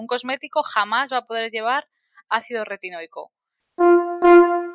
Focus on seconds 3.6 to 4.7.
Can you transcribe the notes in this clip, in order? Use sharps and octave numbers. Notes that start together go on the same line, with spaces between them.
F4
F4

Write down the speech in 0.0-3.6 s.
Un cosmético jamás va a poder llevar ácido retinoico.